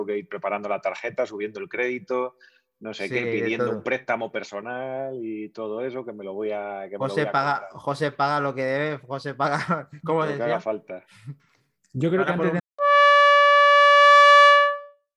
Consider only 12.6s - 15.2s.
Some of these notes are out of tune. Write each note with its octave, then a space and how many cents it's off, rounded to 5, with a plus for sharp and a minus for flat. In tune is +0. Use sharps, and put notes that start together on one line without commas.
D5 -35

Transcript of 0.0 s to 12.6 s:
que ir preparando la tarjeta, subiendo el crédito, no sé Sí, qué, pidiendo un préstamo personal y todo eso, que me lo voy a. Que me lo José voy a paga, comprar, José paga lo que debe, José paga, como lo que haga decía. falta. Yo creo Ahora que antes de.